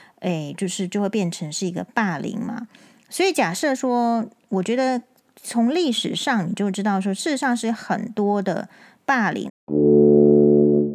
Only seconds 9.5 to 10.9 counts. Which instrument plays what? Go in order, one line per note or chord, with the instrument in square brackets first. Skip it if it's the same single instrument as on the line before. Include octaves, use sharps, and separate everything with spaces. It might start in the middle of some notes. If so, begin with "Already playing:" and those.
[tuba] D2